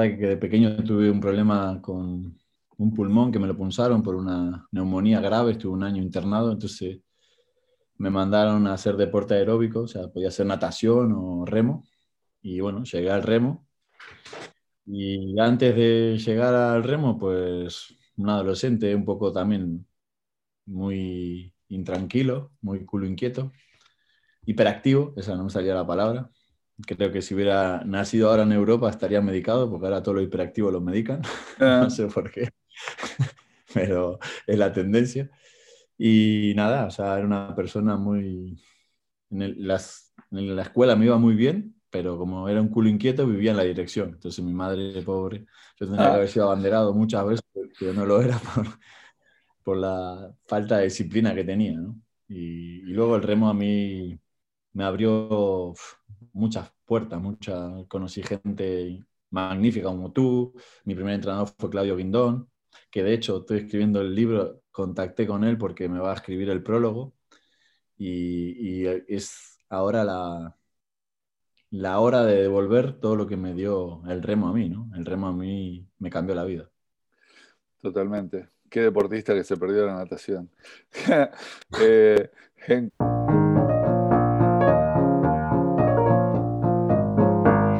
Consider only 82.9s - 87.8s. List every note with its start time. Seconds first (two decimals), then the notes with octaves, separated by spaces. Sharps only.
83.00 A#1
83.28 G#2 D#3
83.55 A#1 C#5
83.69 D#5
83.83 A#2 F3 C#5
84.11 A#1
84.39 A#2 F3
84.61 C#5
84.67 D#2 D#5
84.95 C#3 F3
85.23 D#2
85.51 C#3 F3
85.78 A#1 D#5
85.87 C#5
85.97 A#4
86.06 A#2 F3 C#5
86.34 A#1
86.62 A#2 F3
86.89 G#1 D#5
87.17 G#2 F3 C#5
87.45 G#1 A#4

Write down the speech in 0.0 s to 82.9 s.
que de pequeño tuve un problema con un pulmón que me lo punzaron por una neumonía grave, estuve un año internado, entonces me mandaron a hacer deporte aeróbico, o sea, podía hacer natación o remo. Y bueno, llegué al remo. Y antes de llegar al remo, pues un adolescente un poco también muy intranquilo, muy culo inquieto, hiperactivo, esa no me salía la palabra. Creo que si hubiera nacido ahora en Europa estaría medicado, porque ahora todo lo hiperactivo lo medican. no ah. sé por qué, pero es la tendencia. Y nada, o sea, era una persona muy... En, las, en la escuela me iba muy bien, pero como era un culo inquieto, vivía en la dirección. Entonces mi madre, pobre, yo tendría que haber sido abanderado muchas veces, pero no lo era por, por la falta de disciplina que tenía. ¿no? Y, y, luego el remo a mí me abrió muchas puertas, muchas, conocí gente magnífica como tú. Mi primer entrenador fue Claudio Guindón, que de hecho estoy escribiendo el libro, contacté con él porque me va a escribir el prólogo y, es ahora la, la hora de devolver todo lo que me dio el remo a mí, ¿no? El remo a mí me cambió la vida. Totalmente. Qué deportista que se perdió la natación. Eh, en